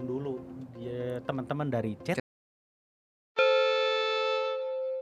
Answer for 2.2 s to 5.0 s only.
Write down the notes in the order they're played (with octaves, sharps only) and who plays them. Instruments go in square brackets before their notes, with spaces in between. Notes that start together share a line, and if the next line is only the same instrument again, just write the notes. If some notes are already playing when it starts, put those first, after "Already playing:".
[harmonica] A4 [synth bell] C5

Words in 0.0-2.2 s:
dulu ya, teman-teman dari CT.